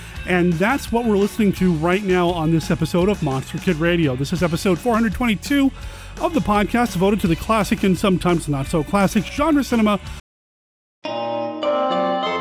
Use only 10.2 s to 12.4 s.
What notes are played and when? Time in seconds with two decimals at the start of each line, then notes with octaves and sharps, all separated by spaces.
11.05 A#2 D#4
11.63 A#3 C4 D5
11.90 F#3 F4 D5
12.23 F2 A4 D#5 C6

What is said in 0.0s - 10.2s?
and that's what we're listening to right now on this episode of Monster Kid Radio. This is episode 422 of the podcast devoted to the classic and sometimes not so classic genre cinema